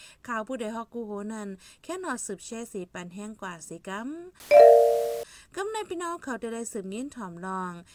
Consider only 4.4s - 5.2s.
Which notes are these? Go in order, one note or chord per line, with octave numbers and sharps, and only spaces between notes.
A#4 D5 E5 F5